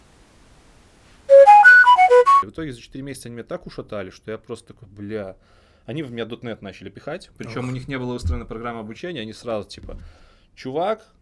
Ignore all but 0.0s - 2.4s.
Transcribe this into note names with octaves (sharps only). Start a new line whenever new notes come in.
C#5
G#5
F#6
B5
F#5
B4
C#6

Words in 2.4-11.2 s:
И в итоге за 4 месяца они меня так ушатали, что я просто такой, бля... Они в меня .NET начали пихать, причем у них не было выстроена программа обучения, они сразу типа, чувак,